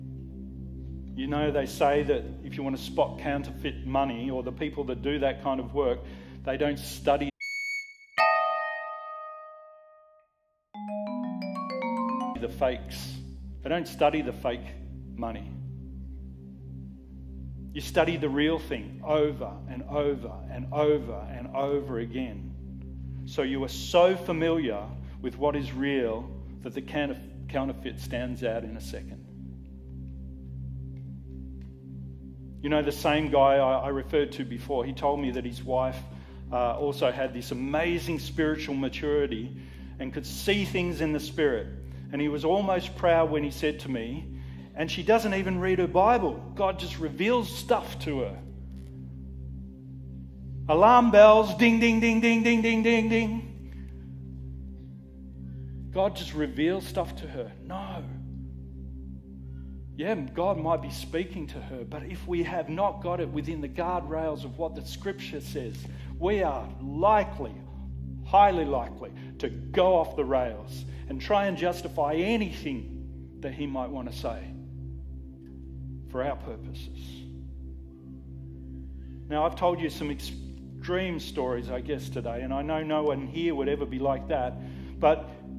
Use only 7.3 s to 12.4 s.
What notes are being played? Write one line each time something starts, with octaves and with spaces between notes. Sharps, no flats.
C#7
D#5 E5 F#5 A5
G#3
D#5
B3
F#3
D5
C#6
C5
A#3
C6
C4
F#5